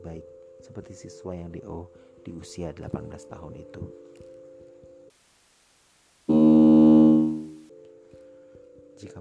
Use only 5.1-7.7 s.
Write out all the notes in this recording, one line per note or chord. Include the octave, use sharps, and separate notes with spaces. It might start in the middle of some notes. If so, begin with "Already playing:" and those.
D#2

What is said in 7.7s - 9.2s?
Jika